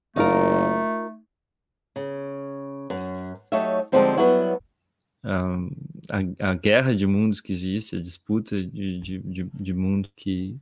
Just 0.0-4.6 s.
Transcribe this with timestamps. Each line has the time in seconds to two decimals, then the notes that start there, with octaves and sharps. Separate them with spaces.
0.16 F#1 A3 D#4 F4 A#4
1.96 C#3
2.90 F#2
3.52 F#3 A3 D#4 G4 C#5 E5
3.92 D3 F3 G3 G#3 C4 D#4
4.17 F#3 G3 B3 E4 F#4